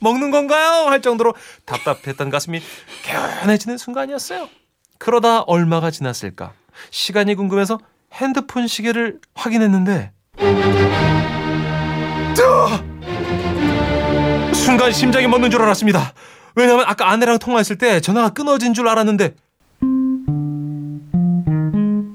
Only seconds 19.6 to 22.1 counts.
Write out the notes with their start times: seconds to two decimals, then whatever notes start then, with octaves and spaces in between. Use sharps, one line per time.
19.82 C4
20.28 D3
21.14 F3
21.47 D#3
21.74 G#3